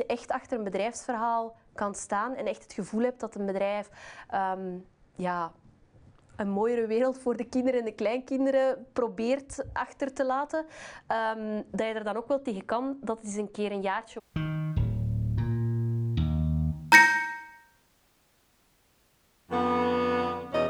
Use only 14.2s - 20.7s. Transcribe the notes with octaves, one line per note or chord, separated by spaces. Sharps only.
D#3
D1
A#2
D#2
A#5 G6 A#6 C#7
F2 D3 B3
E2 B2 C#4 D#5